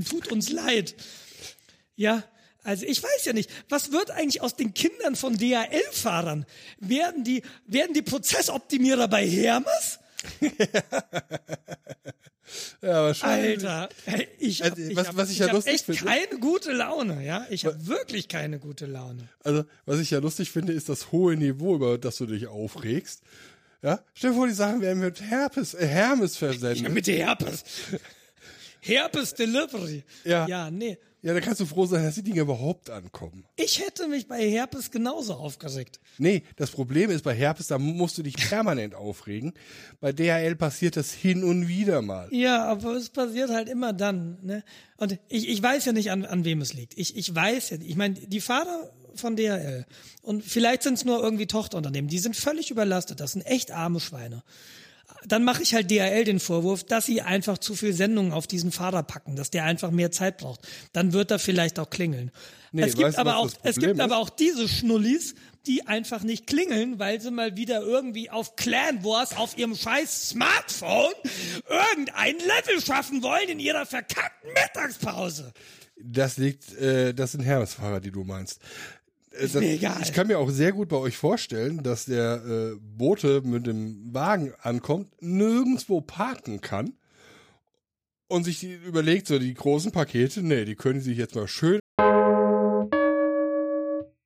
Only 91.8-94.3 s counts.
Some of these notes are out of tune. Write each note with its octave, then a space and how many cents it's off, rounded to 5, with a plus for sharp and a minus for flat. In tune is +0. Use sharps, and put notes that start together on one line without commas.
G#3 +0 G#4 +35 C5 -30
D#4 -5 C#5 +40